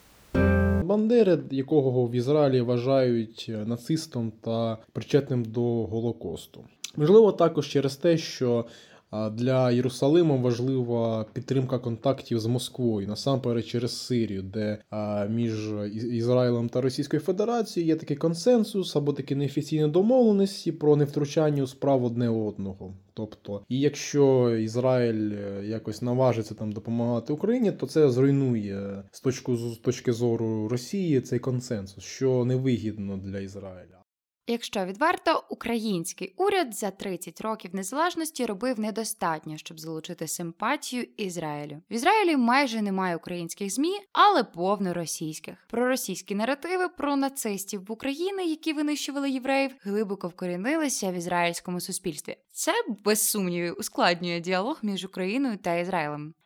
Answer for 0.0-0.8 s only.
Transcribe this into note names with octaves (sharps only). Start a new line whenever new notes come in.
F2 C3 G3 C4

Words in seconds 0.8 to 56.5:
Бандери, якого в Ізраїлі вважають нацистом та причетним до Голокосту. Можливо, також через те, що для Єрусалима важлива підтримка контактів з Москвою насамперед через Сирію, де між Ізраїлем та Російською Федерацією є такий консенсус або такі неофіційні домовленості про невтручання у справ одне одного. Тобто, і якщо Ізраїль е, якось наважиться там допомагати Україні, то це зруйнує з точки з точки зору Росії цей консенсус, що невигідно для Ізраїля. Якщо відверто, український уряд за 30 років незалежності робив недостатньо, щоб залучити симпатію Ізраїлю. В Ізраїлі майже немає українських змі, але повно російських. Проросійські наративи про нацистів в Україні, які винищували євреїв, глибоко вкорінилися в ізраїльському суспільстві. Це без сумнівів ускладнює діалог між Україною та Ізраїлем.